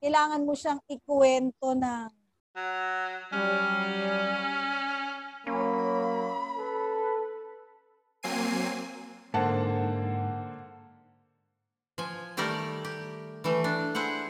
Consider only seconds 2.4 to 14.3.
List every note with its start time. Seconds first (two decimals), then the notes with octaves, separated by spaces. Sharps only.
2.56 F#3
3.33 F#3 G3 C#4
5.47 F#3 A#3 C#4 B5
6.57 A4 B4
8.23 F#3 A#3 C4 G#5 C7 D#7
9.34 G#2 D3 A#3 C5 F#5 A5
11.98 F3 G#5
12.37 D#3 G3 A3 G4 A#4 D5
12.85 G4
13.44 E3 G3 A3
13.64 D4
13.95 E4 G#4 C5 F#5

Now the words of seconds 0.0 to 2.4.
Kailangan mo siyang ikuwento ng,